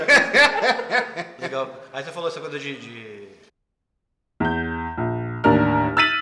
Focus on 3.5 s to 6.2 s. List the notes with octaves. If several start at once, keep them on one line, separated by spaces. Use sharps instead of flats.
E2 G6
A#1
A1 D#2 D4 A#4 F6
E6 F6 A6 B6 D#7 F#7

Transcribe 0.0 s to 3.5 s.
né? Legal. Aí você falou essa coisa de, de,